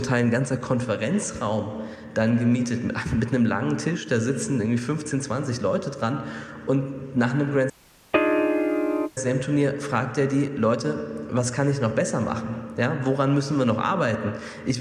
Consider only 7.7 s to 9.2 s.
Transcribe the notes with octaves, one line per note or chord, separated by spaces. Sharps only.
D4 D#4 F4 G#4 D5 D#5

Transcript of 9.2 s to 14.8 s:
Slam Turnier fragt er die Leute, was kann ich noch besser machen? Ja, woran müssen wir noch arbeiten? Ich